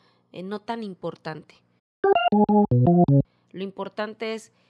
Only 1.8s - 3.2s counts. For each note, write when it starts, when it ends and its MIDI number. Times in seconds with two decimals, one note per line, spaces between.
2.04 2.13 67
2.15 2.28 77
2.32 2.44 56
2.49 2.65 56
2.71 2.85 47
2.87 3.04 53
3.08 3.20 49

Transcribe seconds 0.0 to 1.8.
eh, no tan importante.